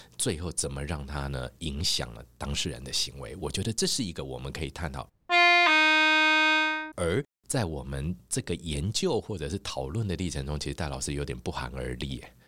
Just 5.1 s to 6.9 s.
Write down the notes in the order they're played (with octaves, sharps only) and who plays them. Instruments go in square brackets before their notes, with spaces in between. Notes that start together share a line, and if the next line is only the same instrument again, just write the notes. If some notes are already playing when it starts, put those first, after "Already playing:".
[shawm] F4
D#4